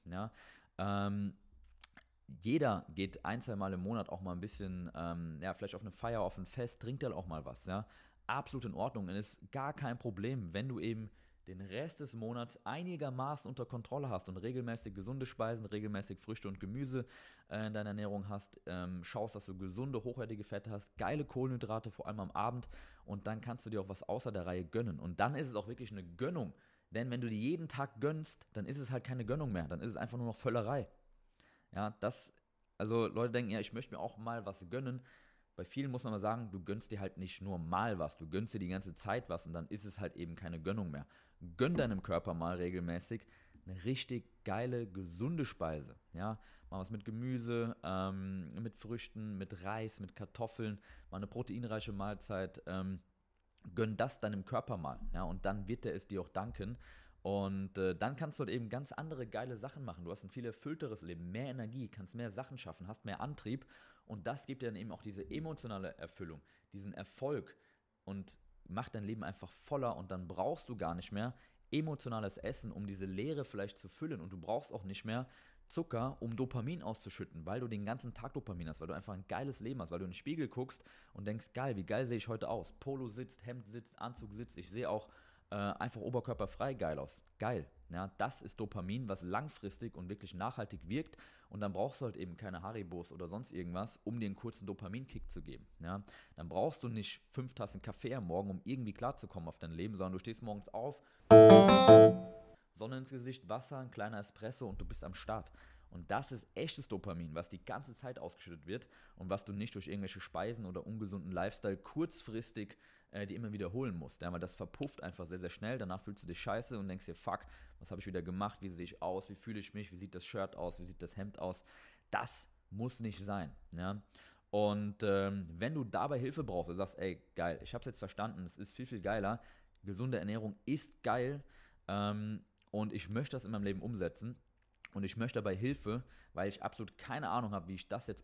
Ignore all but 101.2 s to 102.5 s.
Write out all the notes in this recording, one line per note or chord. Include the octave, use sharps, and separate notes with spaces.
A2
G3
C4
A2